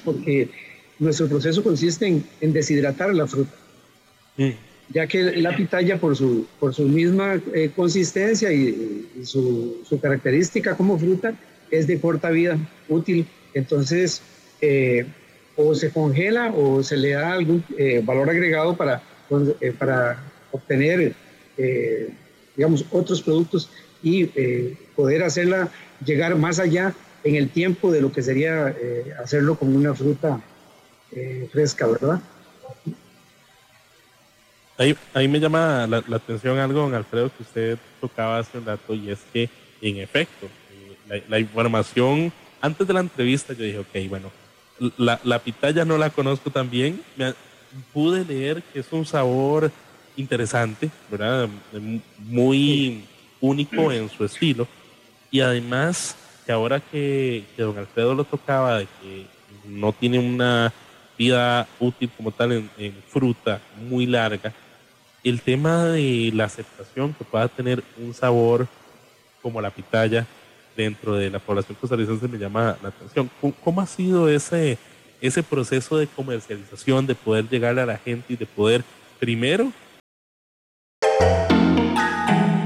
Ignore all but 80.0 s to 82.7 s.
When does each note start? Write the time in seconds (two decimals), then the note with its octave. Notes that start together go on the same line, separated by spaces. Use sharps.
81.02 A4 C5 D#5 G5
81.20 F2 A#4 E5 F#5
81.50 F3 A3 C4 D#4 F4
81.77 A#3
81.96 G#5 A5 D#6 F#6 G#6 A#6
82.27 E3 G3 G#3 F#5 A5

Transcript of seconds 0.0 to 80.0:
porque nuestro proceso consiste en, deshidratar la fruta, mm. ya que la pitaya por su, por su misma eh, consistencia y, su, característica como fruta es de corta vida útil. Entonces, eh, o se congela o se le da algún eh, valor agregado para, para obtener, digamos, otros productos y poder hacerla llegar más allá en el tiempo de lo que sería hacerlo como una fruta eh, fresca, ¿verdad? Ahí, ahí me llama la, atención algo, don Alfredo, que usted tocaba hace un rato, y es que, en efecto, la, información, antes de la entrevista yo dije, ok, bueno, la, la pitaya no la conozco tan bien, me, pude leer que es un sabor interesante, ¿verdad? Muy único en su estilo, y además que ahora que, que don Alfredo lo tocaba, de que no tiene una vida útil como tal en, fruta muy larga, el tema de la aceptación que pueda tener un sabor como la pitaya dentro de la población costarricense me llama la atención. ¿Cómo, ha sido ese, ese proceso de comercialización, de poder llegar a la gente y de poder, primero,